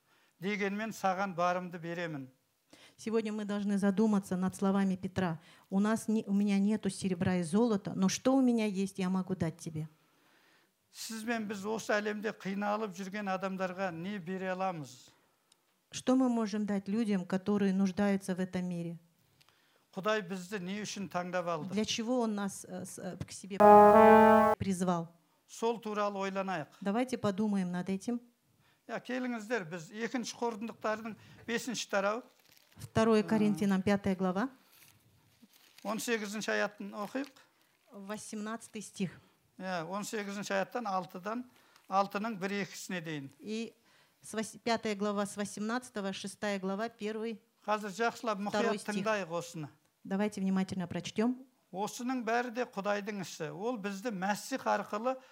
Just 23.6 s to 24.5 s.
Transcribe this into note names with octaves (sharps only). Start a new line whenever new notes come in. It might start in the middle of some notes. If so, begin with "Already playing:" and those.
Already playing: G#3 D#5 E5 G#5
A3